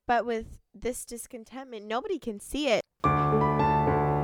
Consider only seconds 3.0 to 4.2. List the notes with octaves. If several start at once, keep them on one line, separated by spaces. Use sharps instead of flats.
D2 D6
A3
B5
D2 A5
D2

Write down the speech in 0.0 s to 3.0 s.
But with this discontentment, nobody can see it.